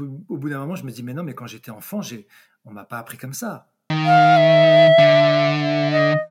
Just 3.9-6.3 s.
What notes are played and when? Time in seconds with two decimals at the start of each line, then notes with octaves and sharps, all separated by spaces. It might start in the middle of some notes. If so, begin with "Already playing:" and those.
Already playing: D#3
4.06 F5
4.37 E5
4.99 D3
5.61 E5
5.91 D#5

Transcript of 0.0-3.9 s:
au bout d'un moment, je me dis mais non, mais quand j'étais enfant, j'ai, on m'a pas appris comme ça.